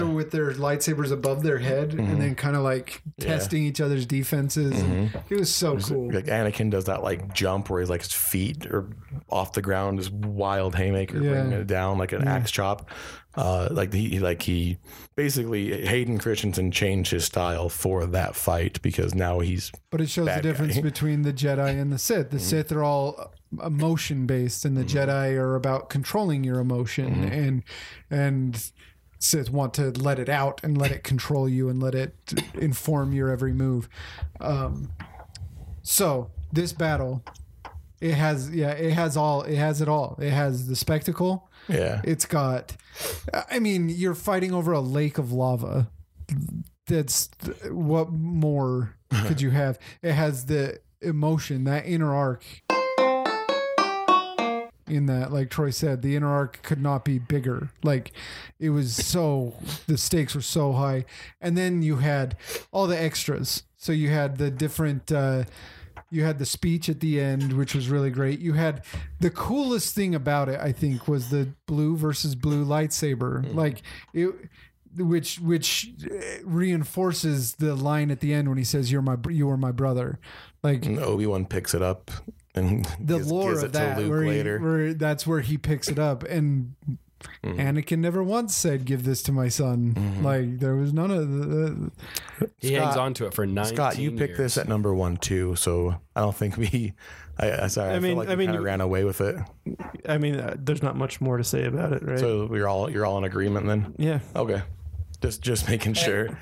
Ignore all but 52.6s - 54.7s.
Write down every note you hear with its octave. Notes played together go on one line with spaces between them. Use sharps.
C5
C4
A4
C#5
G4
F#4
A#3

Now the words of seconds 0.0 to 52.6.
other with their lightsabers above their head, and then kind of like testing each other's defenses. And it was so cool. like Anakin does that like jump where he's like his feet are off the ground, this wild haymaker Yeah. bringing it down like an axe chop. Uh, like he like he basically Hayden Christensen changed his style for that fight because now he's But it shows the difference guy. between the Jedi and the Sith. The Sith are all emotion based, and the Jedi are about controlling your emotion, and and Sith want to let it out and let it control you and let it inform your every move. Um, so this battle, it has yeah, it has all, it has it all. It has the spectacle. yeah. It's got, I mean, you're fighting over a lake of lava. That's what more could you have? It has the emotion, that inner arc